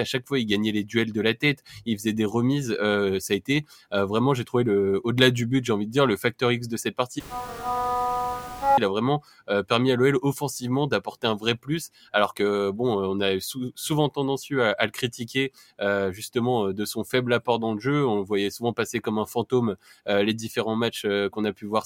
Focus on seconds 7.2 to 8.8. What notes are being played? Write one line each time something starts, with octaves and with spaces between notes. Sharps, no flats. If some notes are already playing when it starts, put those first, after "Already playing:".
B3
A#3
B3
C#4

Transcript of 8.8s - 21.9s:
Il a vraiment permis à l'OL offensivement d'apporter un vrai plus, alors que bon, on a souvent tendance à, à, le critiquer justement de son faible apport dans le jeu. On le voyait souvent passer comme un fantôme les différents matchs qu'on a pu voir